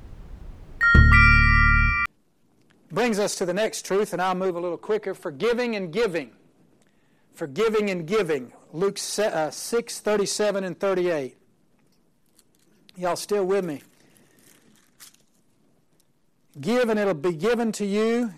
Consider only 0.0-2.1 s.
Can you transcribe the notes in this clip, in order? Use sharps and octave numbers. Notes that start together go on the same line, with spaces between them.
F6 A#6
D1
D6 B6 D7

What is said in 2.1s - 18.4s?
Brings us to the next truth, and I'll move a little quicker forgiving and giving. Forgiving and giving. Luke uh, 6 37 and 38. Y'all still with me? Give and it'll be given to you.